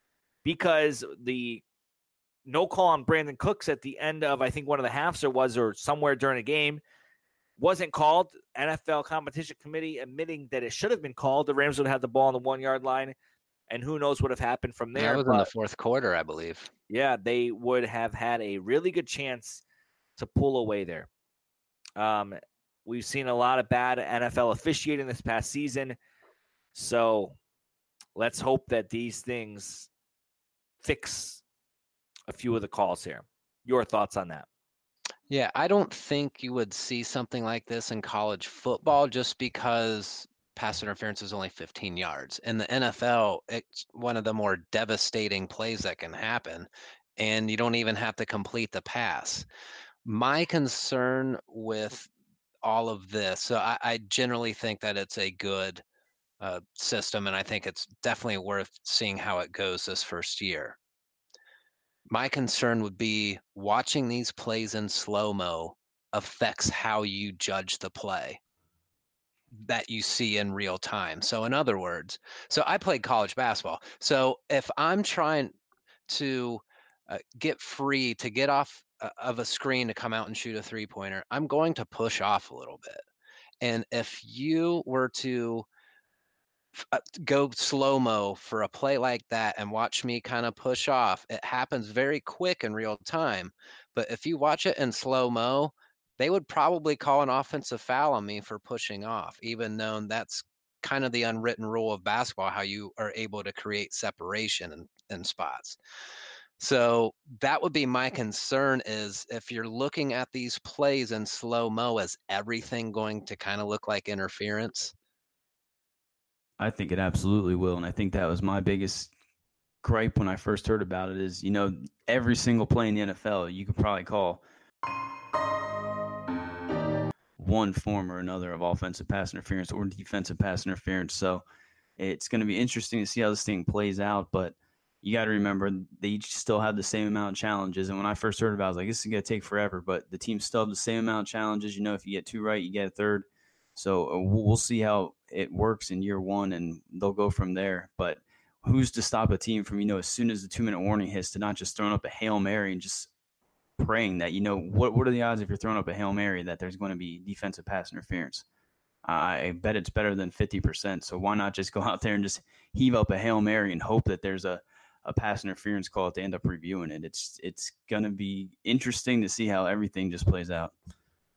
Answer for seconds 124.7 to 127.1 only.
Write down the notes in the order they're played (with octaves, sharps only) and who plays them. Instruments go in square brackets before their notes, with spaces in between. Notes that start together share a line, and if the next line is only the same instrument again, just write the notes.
[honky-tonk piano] C6 D#7
[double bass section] G#1 G#2 [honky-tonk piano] D#5 C6 D#6
[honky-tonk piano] F2
[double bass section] D#2 A2 [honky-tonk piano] D#4 G4 D5